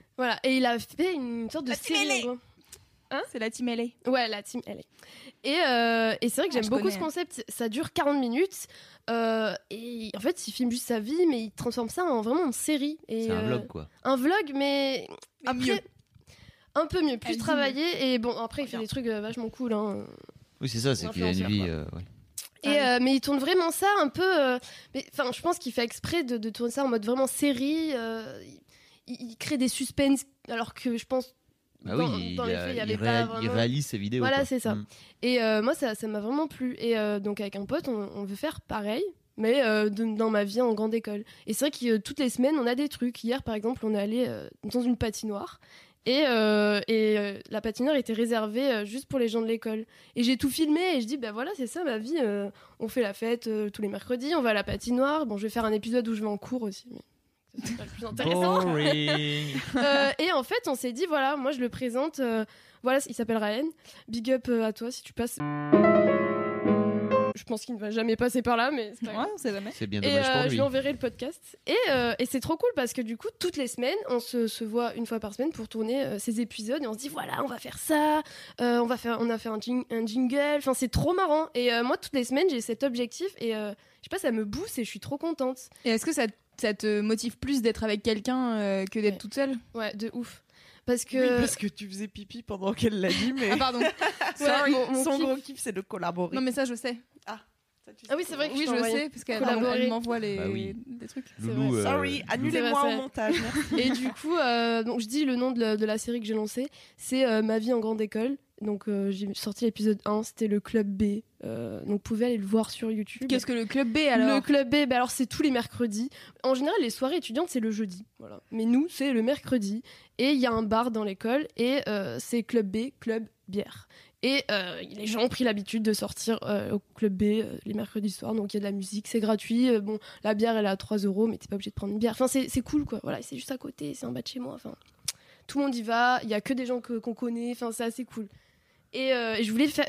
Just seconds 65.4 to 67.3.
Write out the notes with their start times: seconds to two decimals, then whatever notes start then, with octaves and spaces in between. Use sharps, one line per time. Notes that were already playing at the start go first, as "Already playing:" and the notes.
Already playing: D3
65.72 A2 F3 G#3 D#5
65.84 E5
65.95 D#5
66.07 C#5
66.65 A2 E3 G#3
67.11 C5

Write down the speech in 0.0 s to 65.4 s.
Voilà, et il a fait une sorte de La team série. LA. en gros. C'est la team LA. Ouais, la team LA. Et, euh, et c'est vrai que Ah, j'aime beaucoup connais. ce concept. Ça dure 40 minutes. euh, et en fait, il filme juste sa vie, mais il transforme ça en vraiment une série. Et, C'est un euh, vlog, quoi. Un vlog, mais, Mais après. mieux. Un peu mieux, plus Elle travaillé. Et bon, après, il fait Bien. des trucs vachement cool. Hein. Oui, c'est ça, c'est qu'il a une influenceur, vie. euh, ouais. Et euh, mais il tourne vraiment ça un peu. euh, enfin, je pense qu'il fait exprès de, de tourner ça en mode vraiment série. euh, il, il crée des suspens alors que je pense. Ah dans, oui, dans il, les a- faits, il y il avait pas il réalise ses vidéos. Voilà, c'est ça. Mm. Et moi, ça, ça m'a vraiment plu. Et donc avec un pote, on, on veut faire pareil. Mais euh, de- dans ma vie en grande école. Et c'est vrai que euh, toutes les semaines, on a des trucs. Hier, par exemple, on est allé euh, dans une patinoire. Et, euh, et euh, la patinoire était réservée euh, juste pour les gens de l'école. Et j'ai tout filmé et je dis, bah voilà, c'est ça ma vie. euh, on fait la fête euh, tous les mercredis, on va à la patinoire. Bon, je vais faire un épisode où je vais en cours aussi. C'est pas le plus intéressant. Boring. Euh, et en fait, on s'est dit, voilà, moi je le présente. euh, voilà, il s'appelle Ryan. Big up euh, à toi si tu passes.